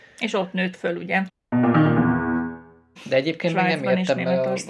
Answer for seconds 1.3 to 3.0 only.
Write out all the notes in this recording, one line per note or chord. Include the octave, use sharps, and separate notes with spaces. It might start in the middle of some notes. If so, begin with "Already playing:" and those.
B2
A#2
D#3
A#2
E2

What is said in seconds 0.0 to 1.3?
és ott nőtt föl, ugye.